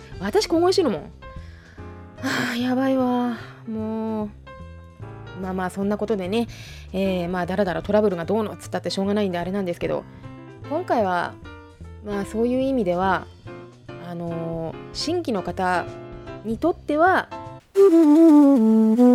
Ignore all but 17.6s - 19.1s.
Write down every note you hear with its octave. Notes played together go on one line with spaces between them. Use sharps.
G4
E4
D4
E4
D4
C#4
A3
B3